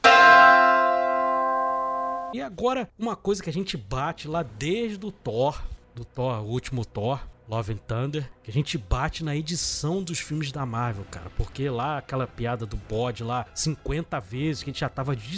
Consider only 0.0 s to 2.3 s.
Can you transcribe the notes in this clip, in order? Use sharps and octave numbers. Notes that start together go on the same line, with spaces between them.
C4 F4 E5 F5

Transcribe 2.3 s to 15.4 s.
E agora, uma coisa que a gente bate lá desde o Thor, do Thor, o último Thor, Love and Thunder, que a gente bate na edição dos filmes da Marvel, cara. Porque lá aquela piada do bode lá 50 vezes, que a gente já tava de